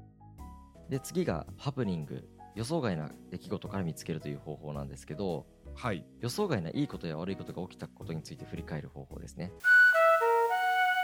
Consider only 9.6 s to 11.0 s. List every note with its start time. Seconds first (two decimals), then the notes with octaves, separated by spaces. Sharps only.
9.65 F#6
9.94 E5
10.21 A#4
10.49 F#5